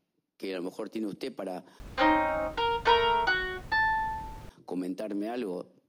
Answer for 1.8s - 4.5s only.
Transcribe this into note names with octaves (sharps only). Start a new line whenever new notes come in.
C4 C#4 D#4
A#4
A3 A#4 B5
F#4
A5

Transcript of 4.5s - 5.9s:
comentarme algo